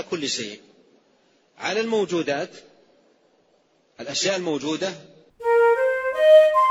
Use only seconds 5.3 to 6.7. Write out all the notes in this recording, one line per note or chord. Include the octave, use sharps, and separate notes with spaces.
A#4
C5
D#5
C6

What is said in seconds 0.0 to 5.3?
كل شيء. على الموجودات الأشياء الموجودة